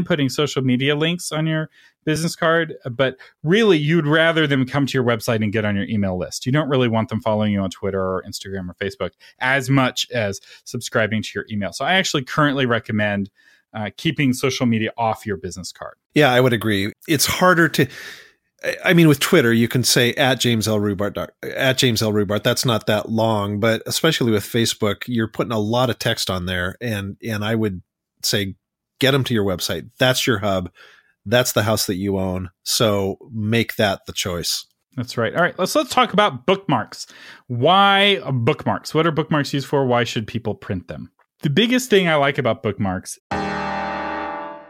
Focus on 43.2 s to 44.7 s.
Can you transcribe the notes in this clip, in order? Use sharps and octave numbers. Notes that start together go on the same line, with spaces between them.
D#2 E3 G3 G#3 D4 D#4 G#4